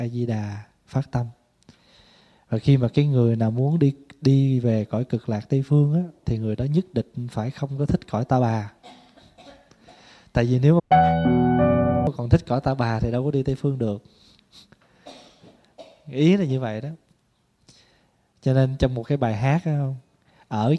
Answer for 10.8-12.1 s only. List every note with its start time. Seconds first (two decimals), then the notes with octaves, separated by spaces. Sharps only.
10.91 E2 F#5
11.25 B2
11.59 F#1 D5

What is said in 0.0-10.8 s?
A Di Đà phát tâm. Và khi mà cái người nào muốn đi đi về cõi cực lạc Tây phương á, thì người đó nhất định phải không có thích cõi ta bà. Tại vì nếu